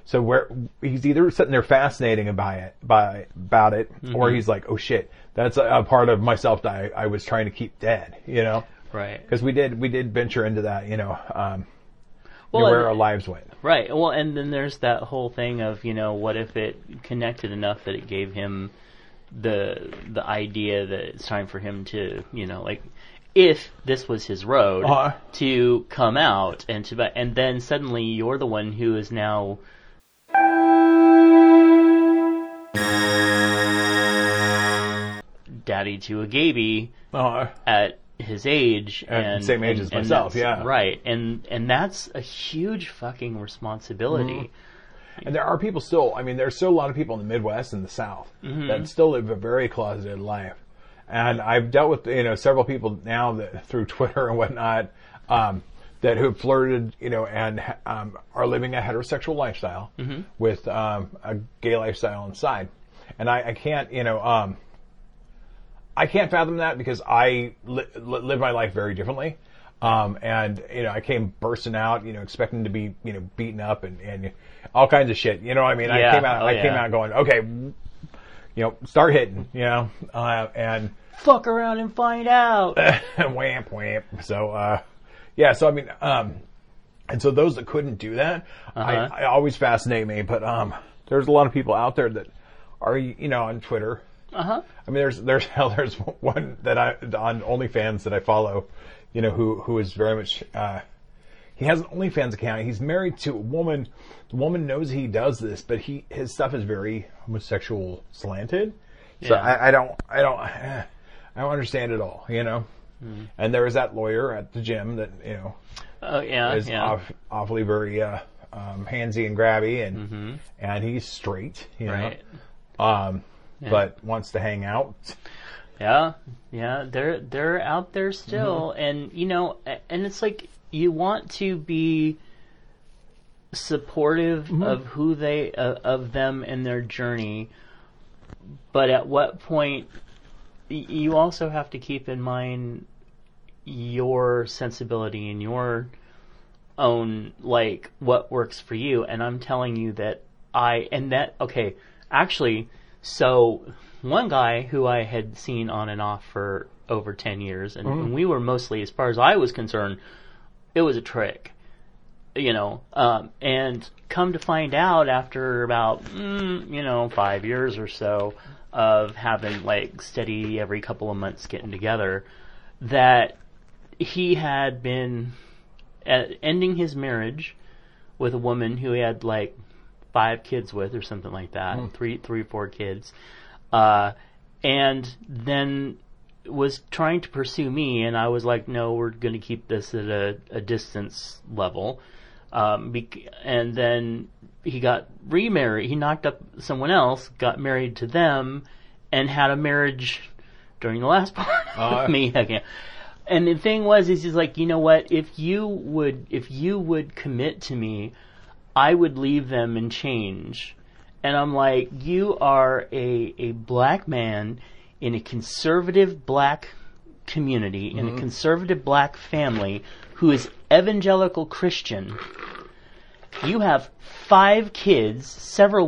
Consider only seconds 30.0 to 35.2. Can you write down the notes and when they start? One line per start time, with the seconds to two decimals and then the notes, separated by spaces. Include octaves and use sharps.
30.34 E4 G5
32.74 G#2 G#6 A#6